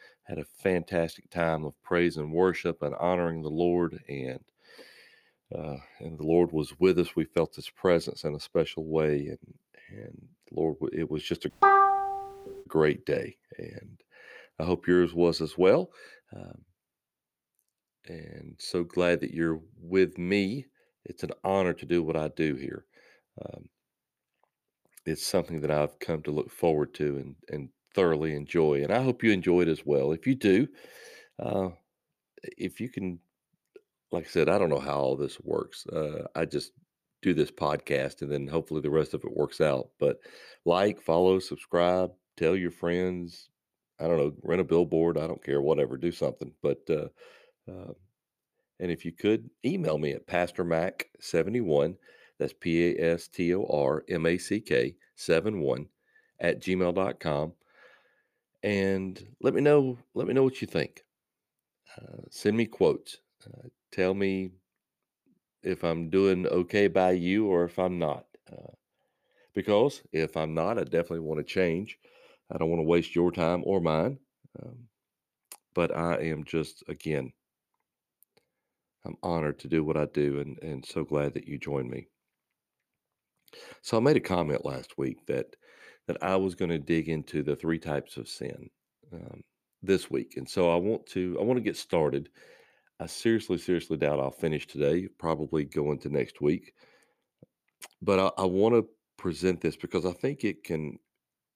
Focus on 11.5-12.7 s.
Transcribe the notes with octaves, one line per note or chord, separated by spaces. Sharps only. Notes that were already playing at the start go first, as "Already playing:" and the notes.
G4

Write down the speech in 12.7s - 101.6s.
great day, and I hope yours was as well. Um, and so glad that you're with me it's an honor to do what I do here. Um, it's something that I've come to look forward to and, and thoroughly enjoy. And I hope you enjoy it as well. If you do, uh, if you can, like I said, I don't know how all this works. Uh, I just do this podcast and then hopefully the rest of it works out. But like, follow, subscribe, tell your friends. I don't know, rent a billboard. I don't care, whatever, do something. But uh, uh and if you could, email me at pastormack71, that's P A S T O R M A C K 71 at gmail.com. And let me know, let me know what you think. Uh, send me quotes. Uh, tell me if I'm doing okay by you or if I'm not. Uh, because if I'm not, I definitely want to change. I don't want to waste your time or mine. Um, but I am just, again, I'm honored to do what I do and, and so glad that you joined me. So I made a comment last week that that I was going to dig into the three types of sin um, this week, and so I want to I want to get started. I seriously, seriously doubt I'll finish today. Probably go into next week, but I, I want to present this because I think it can